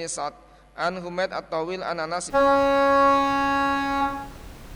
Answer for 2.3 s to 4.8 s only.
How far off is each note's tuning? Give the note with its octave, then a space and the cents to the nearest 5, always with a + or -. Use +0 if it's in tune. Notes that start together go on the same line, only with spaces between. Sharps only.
C#4 +0 C#5 +0